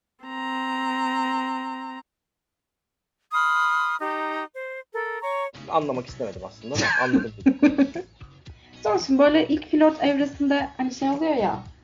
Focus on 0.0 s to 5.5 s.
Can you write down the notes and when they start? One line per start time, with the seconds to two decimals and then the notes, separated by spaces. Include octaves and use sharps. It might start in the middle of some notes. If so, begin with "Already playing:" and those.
0.24 C4 A#5
3.32 B5 C6 D#6 F6
4.00 D#4 G4 A#5
4.53 C5
4.94 A4 A#4
5.22 C#5 A#5 C#6